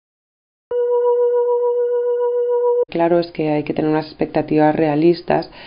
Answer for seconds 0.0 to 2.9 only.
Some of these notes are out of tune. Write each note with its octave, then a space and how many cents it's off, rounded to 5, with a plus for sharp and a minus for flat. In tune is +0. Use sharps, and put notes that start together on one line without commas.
B4 -35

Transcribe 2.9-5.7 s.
claro es que hay que tener unas expectativas realistas